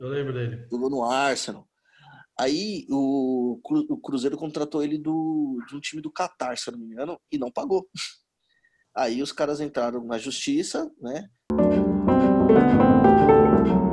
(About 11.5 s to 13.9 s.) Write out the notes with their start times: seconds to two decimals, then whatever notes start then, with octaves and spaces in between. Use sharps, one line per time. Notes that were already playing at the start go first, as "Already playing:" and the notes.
Already playing: D2
11.58 F#2 D4
11.75 G3
11.91 G3
12.07 B1 C4
12.24 G3
12.40 B1
12.49 A3
12.56 D3 B3
12.73 A1
12.80 C4
12.89 A1
13.04 D2 G4
13.21 D3
13.29 A4
13.38 D2
13.45 A4
13.53 C2
13.69 F#3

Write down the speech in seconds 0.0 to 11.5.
Eu lembro dele. Jogou no Arsenal. Aí o, o Cruzeiro contratou ele do, de um time do Qatar, se eu não me engano, e não pagou. Aí os caras entraram na justiça, né?